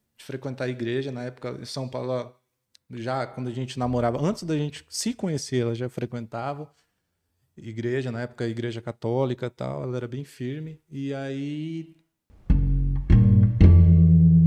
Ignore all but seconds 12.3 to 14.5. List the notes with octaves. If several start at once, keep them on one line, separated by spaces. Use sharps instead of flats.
F#1
G2 A#2
F2 E3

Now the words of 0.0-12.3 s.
De frequentar a igreja. Na época em São Paulo, já quando a gente namorava, antes da gente se conhecer, ela já frequentava igreja, na época a igreja católica tal, ela era bem firme. E aí